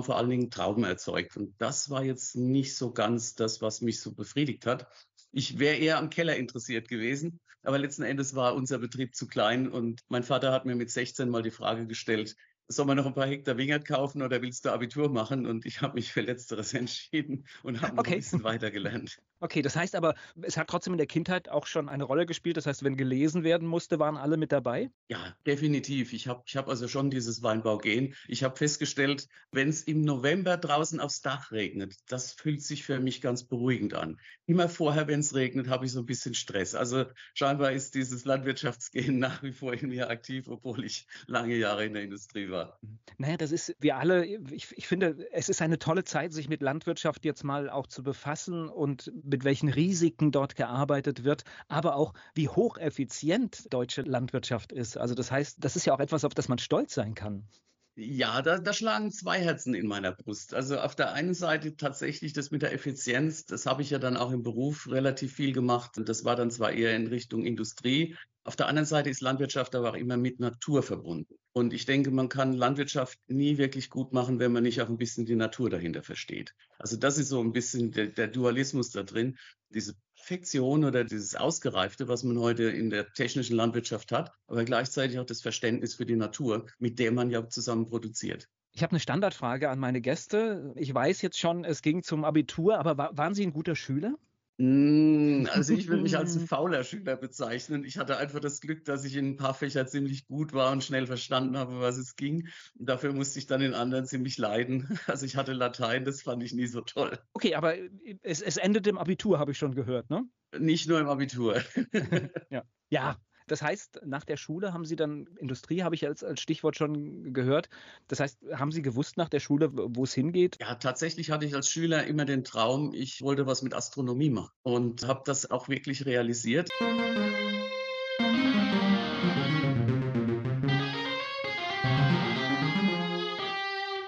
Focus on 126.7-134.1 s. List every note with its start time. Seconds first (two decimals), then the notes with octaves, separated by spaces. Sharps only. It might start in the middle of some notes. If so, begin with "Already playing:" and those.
Already playing: C5
126.81 A#3
126.98 A#3
127.16 G#3
128.19 A#3 C5
128.33 C4 D#4
128.46 C#4
128.54 G#3
128.59 C4
128.72 G3 A#3
128.82 G4
128.93 F4
129.03 D#4
129.14 C#4
129.23 F3 C4
129.36 C#3 C4
129.40 C#4
129.50 D#3
129.63 C#3
129.76 A#2
129.88 C3
130.02 C3
130.15 A#2
130.28 A#2
130.45 C3
130.63 C#3
130.69 G4
130.80 G#4
130.93 A#4
131.06 C5
131.20 C#5
131.45 G#4
131.58 F4
131.71 G4
131.84 C3 C#5
131.97 C#3 C5
132.10 F3 A#4
132.22 A#2 G#4
132.36 C3 G4
132.50 C#3
132.62 D#3 G#4
132.75 G3
132.88 F3
133.40 G4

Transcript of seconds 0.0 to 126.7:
vor allen Dingen Trauben erzeugt. Und das war jetzt nicht so ganz das, was mich so befriedigt hat. Ich wäre eher am Keller interessiert gewesen. Aber letzten Endes war unser Betrieb zu klein und mein Vater hat mir mit 16 mal die Frage gestellt, soll man noch ein paar Hektar Wingert kaufen oder willst du Abitur machen? Und ich habe mich für Letzteres entschieden und habe Okay. ein bisschen weitergelernt. Okay, das heißt aber, es hat trotzdem in der Kindheit auch schon eine Rolle gespielt. Das heißt, wenn gelesen werden musste, waren alle mit dabei? Ja, definitiv. Ich habe ich hab also schon dieses Weinbaugen. Ich habe festgestellt, wenn es im November draußen aufs Dach regnet, das fühlt sich für mich ganz beruhigend an. Immer vorher, wenn es regnet, habe ich so ein bisschen Stress. Also scheinbar ist dieses Landwirtschaftsgehen nach wie vor in mir aktiv, obwohl ich lange Jahre in der Industrie war. Naja, das ist, wir alle, ich, ich finde, es ist eine tolle Zeit, sich mit Landwirtschaft jetzt mal auch zu befassen und mit welchen Risiken dort gearbeitet wird, aber auch wie hocheffizient deutsche Landwirtschaft ist. Also das heißt, das ist ja auch etwas, auf das man stolz sein kann. Ja, da, da schlagen zwei Herzen in meiner Brust. Also auf der einen Seite tatsächlich das mit der Effizienz, das habe ich ja dann auch im Beruf relativ viel gemacht. Und das war dann zwar eher in Richtung Industrie. Auf der anderen Seite ist Landwirtschaft aber auch immer mit Natur verbunden. Und ich denke, man kann Landwirtschaft nie wirklich gut machen, wenn man nicht auch ein bisschen die Natur dahinter versteht. Also das ist so ein bisschen der, der Dualismus da drin. Diese Perfektion oder dieses Ausgereifte, was man heute in der technischen Landwirtschaft hat, aber gleichzeitig auch das Verständnis für die Natur, mit der man ja zusammen produziert. Ich habe eine Standardfrage an meine Gäste. Ich weiß jetzt schon, es ging zum Abitur, aber war, waren Sie ein guter Schüler? Mm, also ich würde mich als ein fauler Schüler bezeichnen. Ich hatte einfach das Glück, dass ich in ein paar Fächern ziemlich gut war und schnell verstanden habe, was es ging. Dafür musste ich dann in anderen ziemlich leiden. Also ich hatte Latein, das fand ich nie so toll. Okay, aber es, es endet im Abitur, habe ich schon gehört, ne? Nicht nur im Abitur. ja. ja, das heißt, nach der Schule haben Sie dann, Industrie habe ich als, als Stichwort schon gehört. Das heißt, haben Sie gewusst nach der Schule, wo es hingeht? Ja, tatsächlich hatte ich als Schüler immer den Traum, ich wollte was mit Astronomie machen und habe das auch wirklich realisiert.